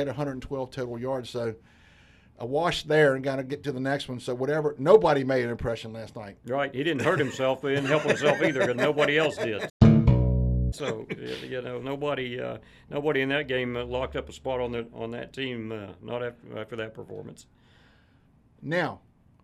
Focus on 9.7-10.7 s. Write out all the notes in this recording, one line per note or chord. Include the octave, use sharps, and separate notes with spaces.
A2 D3 D#3
B1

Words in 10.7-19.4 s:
So you know, nobody, uh, nobody in that game uh, locked up a spot on the on that team. Uh, not after, after that performance. Now,